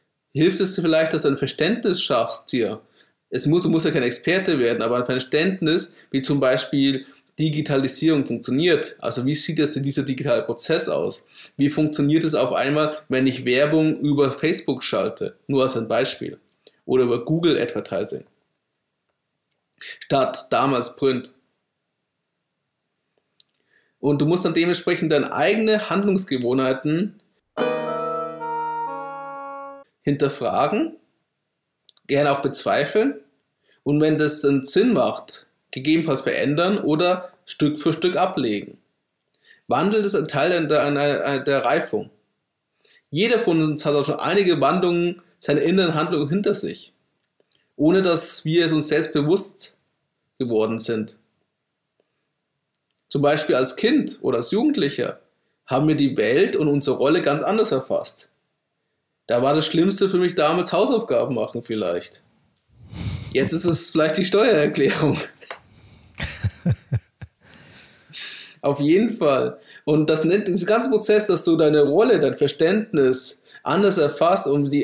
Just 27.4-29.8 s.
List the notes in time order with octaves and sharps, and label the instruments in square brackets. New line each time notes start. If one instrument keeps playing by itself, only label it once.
[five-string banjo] D#3 A#3 B4 [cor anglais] D#5
[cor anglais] E5
A#4
C#4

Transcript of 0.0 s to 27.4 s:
Hilft es dir vielleicht, dass du ein Verständnis schaffst dir es muss, muss ja kein Experte werden, aber ein Verständnis, wie zum Beispiel Digitalisierung funktioniert. Also wie sieht jetzt dieser digitale Prozess aus? Wie funktioniert es auf einmal, wenn ich Werbung über Facebook schalte? Nur als ein Beispiel. Oder über Google Advertising. Statt damals Print. Und du musst dann dementsprechend deine eigene Handlungsgewohnheiten